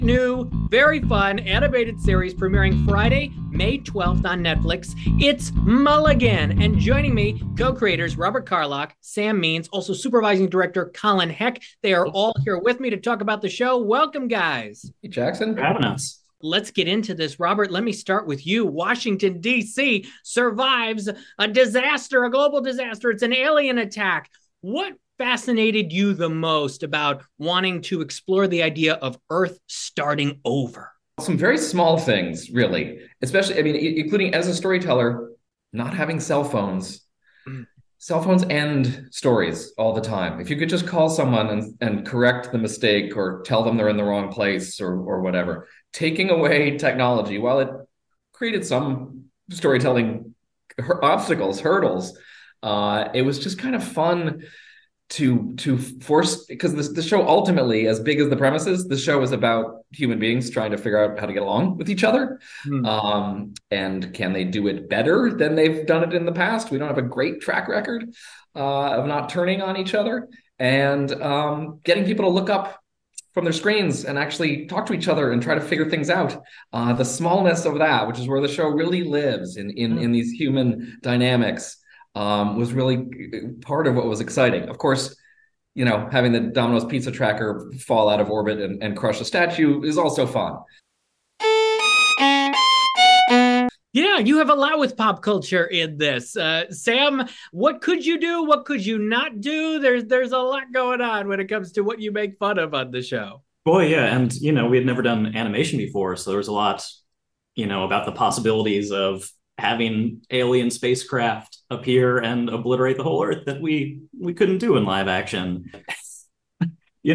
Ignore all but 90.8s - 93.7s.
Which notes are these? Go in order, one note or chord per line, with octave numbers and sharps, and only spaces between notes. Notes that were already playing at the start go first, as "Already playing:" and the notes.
A4
D#6
C#4
C6
F#5
B3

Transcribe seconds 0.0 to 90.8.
new, very fun animated series premiering Friday, May 12th on Netflix. It's Mulligan, and joining me, co-creators Robert Carlock, Sam Means, also supervising director Colin Heck. They are all here with me to talk about the show. Welcome, guys. Hey, Jackson. For having us let's get into this. Robert, let me start with you. Washington, D.C. survives a disaster, a global disaster. It's an alien attack. What fascinated you the most about wanting to explore the idea of Earth starting over? Some very small things, really, especially, I mean, including as a storyteller, not having cell phones. Mm. Cell phones end stories all the time. If you could just call someone and, and correct the mistake or tell them they're in the wrong place or, or whatever, taking away technology, while it created some storytelling obstacles, hurdles, uh, it was just kind of fun to to force because this the show ultimately, as big as the premises, the show is about human beings trying to figure out how to get along with each other. Mm. Um, and can they do it better than they've done it in the past? We don't have a great track record uh, of not turning on each other and um, getting people to look up from their screens and actually talk to each other and try to figure things out. Uh, the smallness of that, which is where the show really lives in in, in these human dynamics, um, was really part of what was exciting. Of course, you know, having the Domino's pizza tracker fall out of orbit and, and crush a statue is also fun.